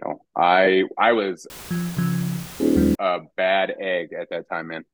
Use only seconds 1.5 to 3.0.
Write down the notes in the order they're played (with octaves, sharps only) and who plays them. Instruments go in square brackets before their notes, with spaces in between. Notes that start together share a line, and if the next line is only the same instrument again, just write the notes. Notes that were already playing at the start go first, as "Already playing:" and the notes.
[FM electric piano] F3
C#3 F3
[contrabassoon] D#1 [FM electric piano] G#4
[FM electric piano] D#2 F#3 G#3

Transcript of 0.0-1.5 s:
know, I, I was